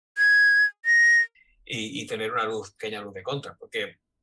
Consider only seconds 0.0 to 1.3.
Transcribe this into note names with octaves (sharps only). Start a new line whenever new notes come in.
G#6
A#6